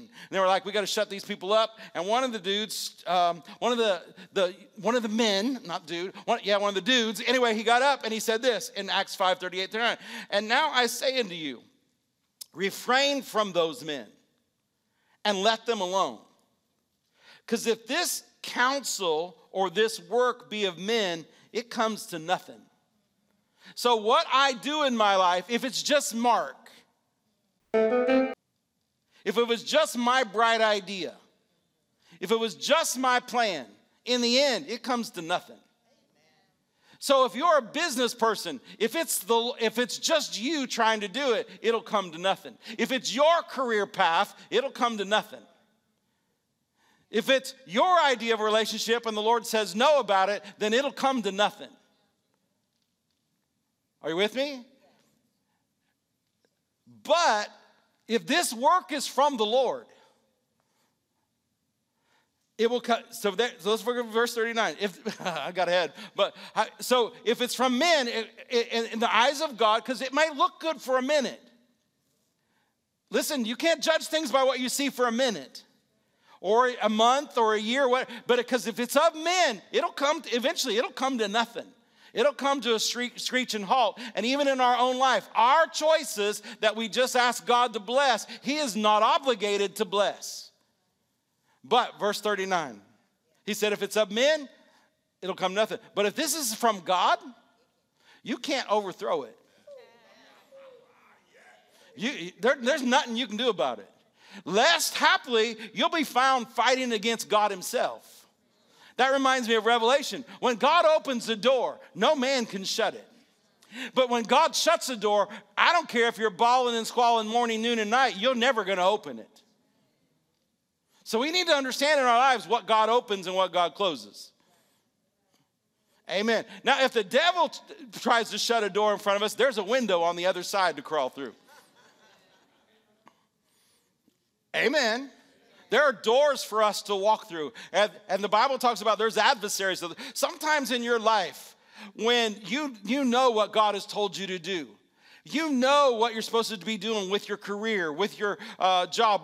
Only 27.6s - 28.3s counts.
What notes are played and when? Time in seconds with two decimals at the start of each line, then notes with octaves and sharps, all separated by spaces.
27.74 A3
27.91 B3
28.08 C4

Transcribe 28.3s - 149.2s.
if it was just my bright idea, if it was just my plan, in the end, it comes to nothing. So if you're a business person, if it's the if it's just you trying to do it, it'll come to nothing. If it's your career path, it'll come to nothing. If it's your idea of a relationship and the Lord says no about it, then it'll come to nothing. Are you with me? But if this work is from the Lord, it will cut. So, that, so let's look at verse 39. If I got ahead, but so if it's from men, it, it, in the eyes of God, because it might look good for a minute. Listen, you can't judge things by what you see for a minute or a month or a year, but because if it's of men, it'll come, eventually, it'll come to nothing. It'll come to a screeching halt. And even in our own life, our choices that we just ask God to bless, He is not obligated to bless. But, verse 39, He said, if it's of men, it'll come nothing. But if this is from God, you can't overthrow it. You, there, there's nothing you can do about it. Lest happily, you'll be found fighting against God Himself. That reminds me of Revelation. When God opens the door, no man can shut it. But when God shuts the door, I don't care if you're bawling and squalling morning, noon, and night, you're never going to open it. So we need to understand in our lives what God opens and what God closes. Amen. Now, if the devil t- tries to shut a door in front of us, there's a window on the other side to crawl through. Amen. There are doors for us to walk through. And, and the Bible talks about there's adversaries. Sometimes in your life, when you, you know what God has told you to do, you know what you're supposed to be doing with your career, with your uh, job,